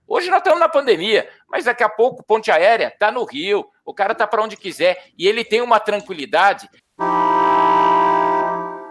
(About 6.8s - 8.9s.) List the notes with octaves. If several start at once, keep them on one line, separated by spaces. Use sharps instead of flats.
F3 D#4 E4 G4